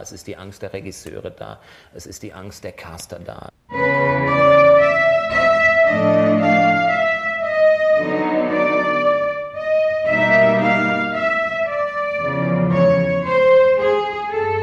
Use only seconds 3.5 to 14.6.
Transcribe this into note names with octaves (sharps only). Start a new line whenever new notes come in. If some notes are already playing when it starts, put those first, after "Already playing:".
E2 C#3 E3 B4
D5
E5
E5
A2 F3 A3 D4 D#5
F5
E5
D#5
D3 F#3 B3 D#4
D5
D#5
B2 G3 A#3 D#4 E5
F5
E5
D5
E2 C#3 F3
C#5
C5
G#4
G2 A4